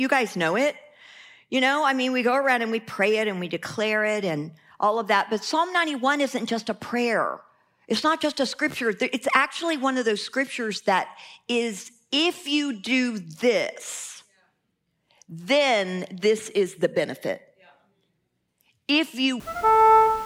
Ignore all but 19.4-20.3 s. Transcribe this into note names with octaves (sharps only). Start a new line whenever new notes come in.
E5
F5
A4